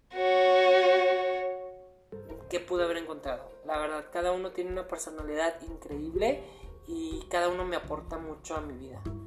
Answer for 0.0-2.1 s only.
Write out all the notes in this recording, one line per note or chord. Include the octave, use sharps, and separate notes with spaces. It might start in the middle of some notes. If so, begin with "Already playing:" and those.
F#4 C#5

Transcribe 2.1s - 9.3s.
que pude haber encontrado. La verdad, cada uno tiene una personalidad increíble y cada uno me aporta mucho a mi vida.